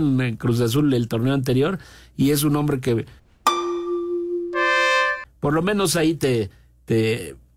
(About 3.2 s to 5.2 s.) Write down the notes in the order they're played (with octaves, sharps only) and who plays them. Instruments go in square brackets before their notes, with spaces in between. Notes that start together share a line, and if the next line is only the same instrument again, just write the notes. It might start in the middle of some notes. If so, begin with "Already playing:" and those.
[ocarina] F4 [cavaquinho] D6
[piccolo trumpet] C5 [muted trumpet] D5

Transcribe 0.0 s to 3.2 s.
En, en Cruz Azul el torneo anterior y es un hombre que